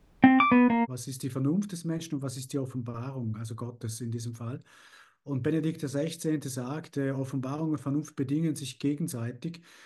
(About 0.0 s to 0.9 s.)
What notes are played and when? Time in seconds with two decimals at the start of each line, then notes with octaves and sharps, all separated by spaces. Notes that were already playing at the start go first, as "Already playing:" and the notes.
0.24 C4
0.40 D6
0.52 B3
0.70 A#3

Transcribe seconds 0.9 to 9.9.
Was ist die Vernunft des Menschen und was ist die Offenbarung, also Gottes in diesem Fall? Und Benedikt XVI. sagt, äh, Offenbarung und Vernunft bedingen sich gegenseitig.